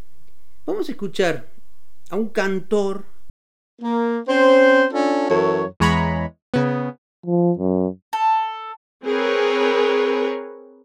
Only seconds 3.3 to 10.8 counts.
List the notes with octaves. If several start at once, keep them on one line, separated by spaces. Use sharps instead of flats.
A#3
C4 C#4 C5
C#4 D4 F4 A4
F#2 E3 A4 C#5
E2 G#3 C#5 A#5 B5
C#3 B3
F3
F#2
A4
C4 G#4 A#4 B4 C#5